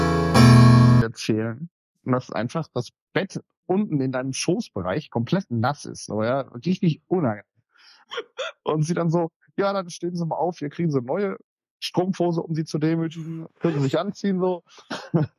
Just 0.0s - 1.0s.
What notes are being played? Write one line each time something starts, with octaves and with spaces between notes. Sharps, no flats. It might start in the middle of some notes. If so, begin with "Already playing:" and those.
Already playing: E2 C#3 E3 C#4 A4
E2 B2 A3